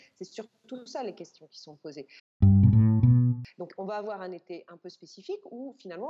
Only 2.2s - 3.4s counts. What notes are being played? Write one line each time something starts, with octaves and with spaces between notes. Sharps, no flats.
G2
B2
A2
B2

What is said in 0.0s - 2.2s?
C'est surtout ça les questions qui sont posées.